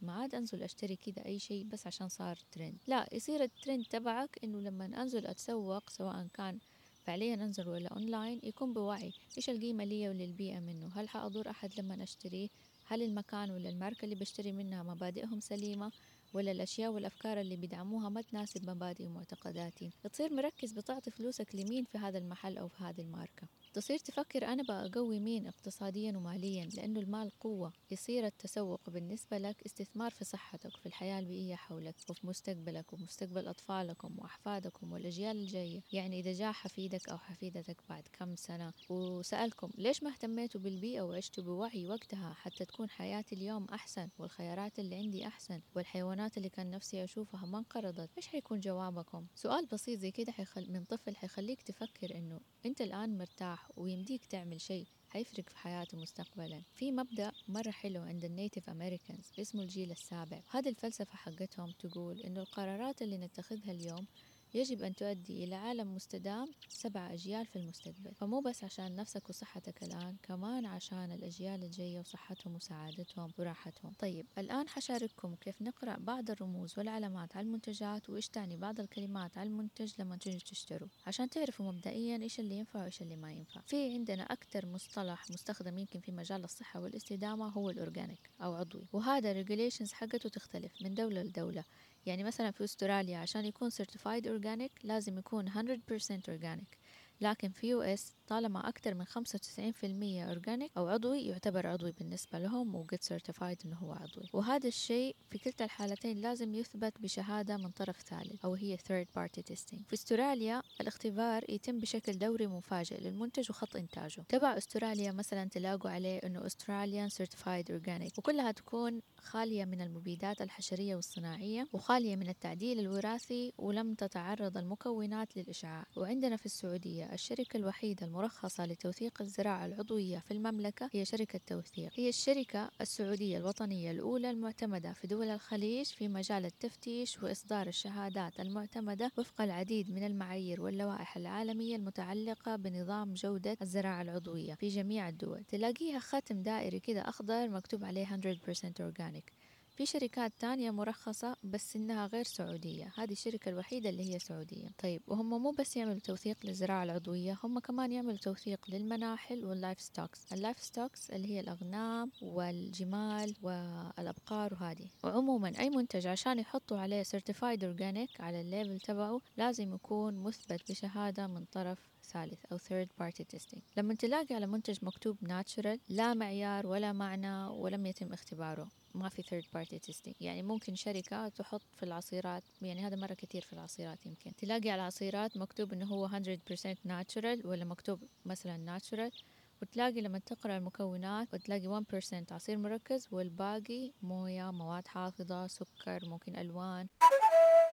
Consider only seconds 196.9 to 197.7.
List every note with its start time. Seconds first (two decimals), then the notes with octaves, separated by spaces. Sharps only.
197.01 B5
197.11 C#5
197.21 A5
197.30 E5